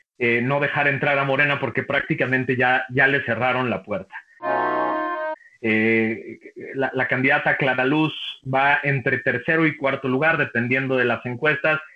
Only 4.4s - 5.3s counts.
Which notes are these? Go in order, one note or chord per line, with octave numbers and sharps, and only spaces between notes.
B2 F#3 A3 C#4 D#4 F4
D#4